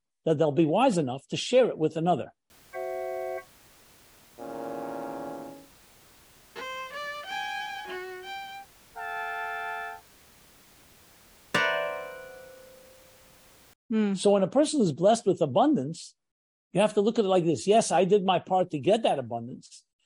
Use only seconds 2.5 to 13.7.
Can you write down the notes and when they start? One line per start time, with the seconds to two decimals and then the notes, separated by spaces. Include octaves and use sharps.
2.74 F#4 C5 E5 F#5
4.39 E2 A#2 D#3 C#4
6.55 C5
6.93 D5
7.26 G5 G#5
7.88 F#4
8.23 G5
8.96 A4 F5 G5 A5
11.54 B4 C5 D5 E5 F#5 A#5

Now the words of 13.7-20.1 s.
Mm. So when a person is blessed with abundance, you have to look at it like this. Yes, I did my part to get that abundance,